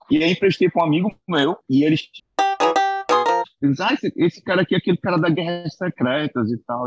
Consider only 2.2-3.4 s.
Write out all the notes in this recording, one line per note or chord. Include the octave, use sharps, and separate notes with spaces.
G4
E3 F#3 D#4 G#4
G4
B2 G#4 C6
F3 A#4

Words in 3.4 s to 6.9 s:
dizem, ah, esse, esse cara aqui é aquele cara da Guerras Secretas e tal.